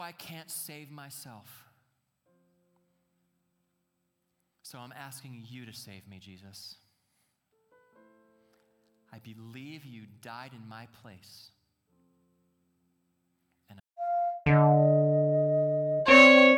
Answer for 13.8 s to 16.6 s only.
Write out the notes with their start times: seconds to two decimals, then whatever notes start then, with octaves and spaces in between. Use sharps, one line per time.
13.98 F5
14.46 D3 D#5
16.08 C4 C#5 D5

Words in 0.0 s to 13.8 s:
I can't save myself. So I'm asking you to save me, Jesus. I believe you died in my place and